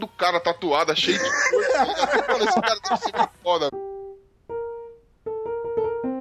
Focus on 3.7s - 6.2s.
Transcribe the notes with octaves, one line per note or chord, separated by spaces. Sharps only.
G4
A#4
A4
A#4
A#4
A4
A#4
C4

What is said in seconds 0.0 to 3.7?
do cara tatuada, cheia de coisa. esse cara deve ser muito foda,